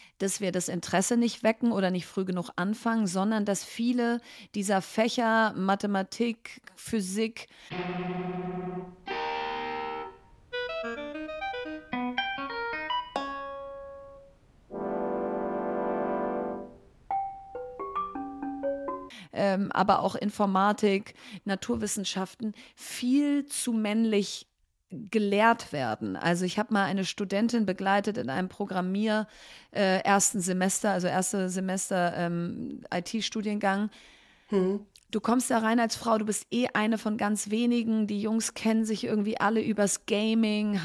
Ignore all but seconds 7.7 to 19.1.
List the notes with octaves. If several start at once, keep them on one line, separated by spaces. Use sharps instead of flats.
F3 F#3
G4 A#4
B4
E5
A#3
D4
D#4
D#5
G5
B4
D#4
B3
G5
C#4
A#4
D#4
B5
C#4
E3 G3 A3 B3 D4 F4
G5
B4
G4
D6
C#4
C#4
C#5
F#4